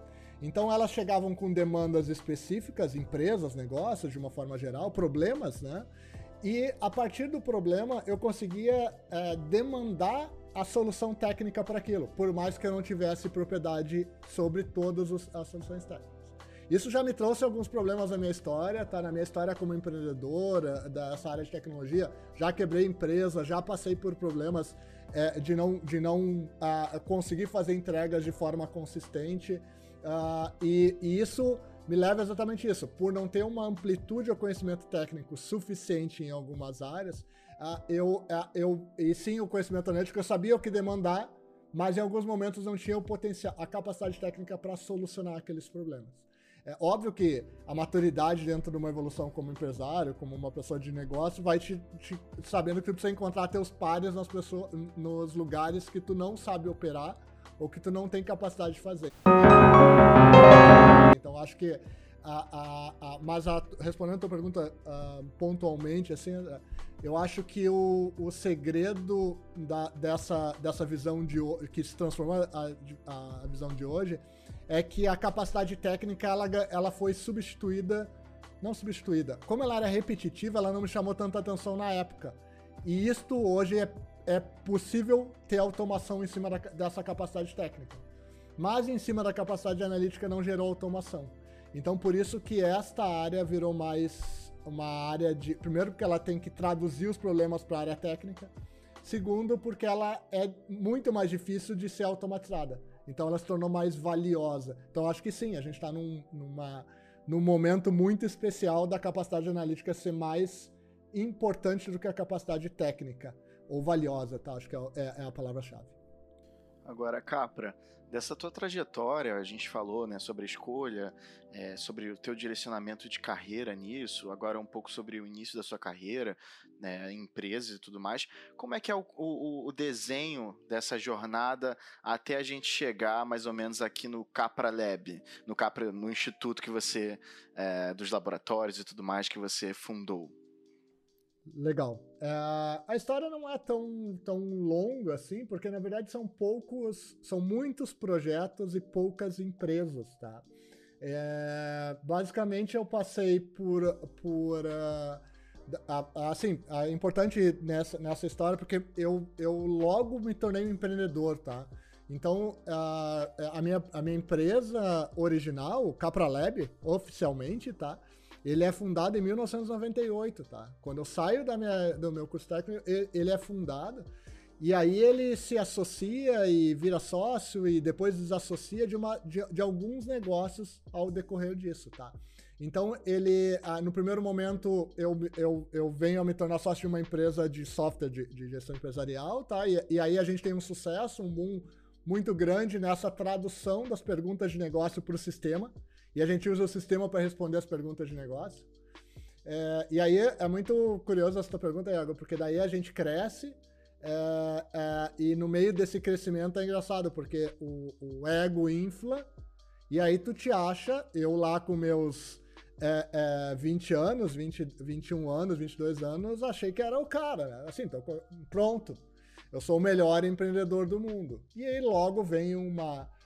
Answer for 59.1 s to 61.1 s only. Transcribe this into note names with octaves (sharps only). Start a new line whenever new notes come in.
F#3 D#6
C#2
D#6
C#2
C#6
C#4
C#2
C3
F#3 C5
D#5
C3 C#5
C#2
C#2